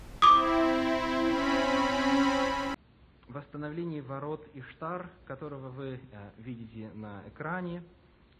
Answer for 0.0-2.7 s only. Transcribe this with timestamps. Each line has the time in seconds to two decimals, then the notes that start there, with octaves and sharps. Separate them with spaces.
0.22 C4 E4 D6 D#6
1.23 C4 C#4 B5